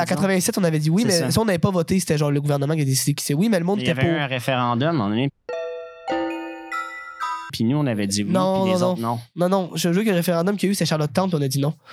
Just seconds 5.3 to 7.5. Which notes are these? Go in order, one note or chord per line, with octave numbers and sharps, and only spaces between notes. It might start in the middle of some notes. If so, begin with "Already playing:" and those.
B4 E5
E4 C5 G5
D#7
E6 F6 B6
B5 D#6 E6 G6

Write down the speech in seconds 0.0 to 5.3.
87, on avait dit oui, mais si on n'avait pas voté, c'était genre le gouvernement qui a décidé que c'est oui, mais le monde Il y était avait un référendum,